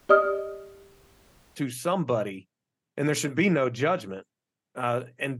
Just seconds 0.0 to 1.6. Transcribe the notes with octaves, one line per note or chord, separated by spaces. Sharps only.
G4 D5 D#5 D#6 F6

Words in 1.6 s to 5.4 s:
to somebody and there should be no judgment. Uh, and